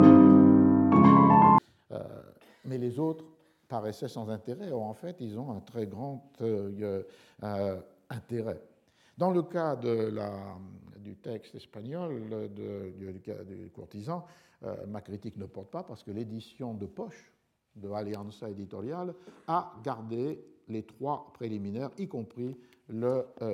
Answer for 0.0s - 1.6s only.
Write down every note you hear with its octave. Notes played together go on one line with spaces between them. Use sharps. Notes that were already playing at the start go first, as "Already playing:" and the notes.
Already playing: G2 D#3 G3 C4 D#6
C#3 F3 G#3 C#6
C6
B5
A5
C6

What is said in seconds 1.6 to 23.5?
Euh, mais les autres paraissaient sans intérêt. Or, en fait, ils ont un très grand euh, intérêt. Dans le cas du texte espagnol du, courtisan, ma critique ne porte pas parce que l'édition de poche de Alianza Editorial a gardé les trois préliminaires, y compris le